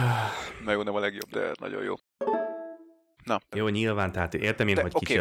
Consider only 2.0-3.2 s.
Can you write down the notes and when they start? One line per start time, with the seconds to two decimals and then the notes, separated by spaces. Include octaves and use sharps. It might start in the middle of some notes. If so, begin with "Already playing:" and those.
2.21 C#5
2.27 A4
2.33 E4